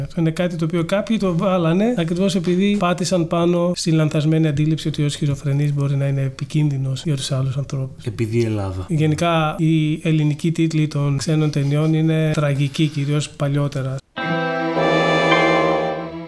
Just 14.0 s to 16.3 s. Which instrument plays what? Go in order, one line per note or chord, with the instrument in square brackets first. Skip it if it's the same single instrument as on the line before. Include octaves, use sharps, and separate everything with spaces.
[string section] E3 E4 [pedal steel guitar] C4
[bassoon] D#2 [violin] G#4 D5
[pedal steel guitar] G5 C6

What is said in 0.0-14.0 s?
Αυτό είναι κάτι το οποίο κάποιοι το βάλανε ακριβώς επειδή πάτησαν πάνω στη λανθασμένη αντίληψη ότι ο σχιζοφρενή μπορεί να είναι επικίνδυνος για τους άλλους ανθρώπους. Επειδή η Ελλάδα. Γενικά οι ελληνικοί τίτλοι των ξένων ταινιών είναι τραγικοί, κυρίως παλιότερα.